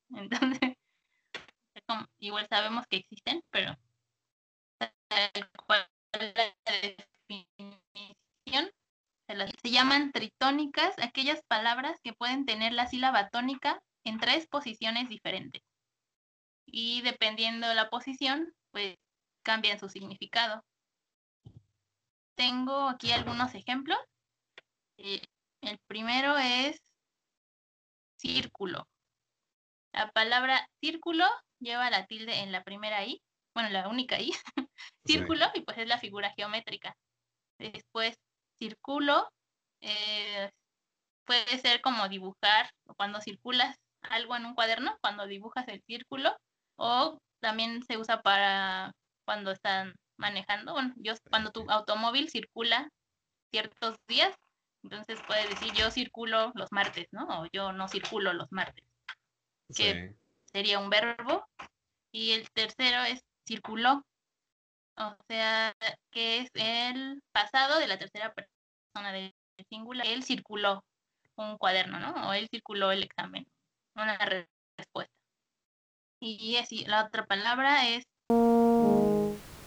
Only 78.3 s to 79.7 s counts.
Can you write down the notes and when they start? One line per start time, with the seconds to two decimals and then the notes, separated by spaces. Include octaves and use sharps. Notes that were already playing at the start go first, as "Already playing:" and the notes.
Already playing: A#3
78.77 D#3 G#3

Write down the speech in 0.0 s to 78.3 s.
Entonces, como, igual sabemos que existen, pero cual la definición se llaman tritónicas aquellas palabras que pueden tener la sílaba tónica en tres posiciones diferentes. Y dependiendo de la posición, pues cambian su significado. Tengo aquí algunos ejemplos. Eh, el primero es círculo. La palabra círculo lleva la tilde en la primera I, bueno, la única I, círculo, sí. y pues es la figura geométrica. Después círculo eh, puede ser como dibujar cuando circulas algo en un cuaderno, cuando dibujas el círculo, o también se usa para cuando están manejando. Bueno, yo cuando tu automóvil circula ciertos días, entonces puedes decir yo circulo los martes, ¿no? O yo no circulo los martes. Sí. Que sería un verbo. Y el tercero es circuló. O sea, que es el pasado de la tercera persona del singular. Él circuló un cuaderno, ¿no? O él circuló el examen. Una respuesta. Y así, la otra palabra es,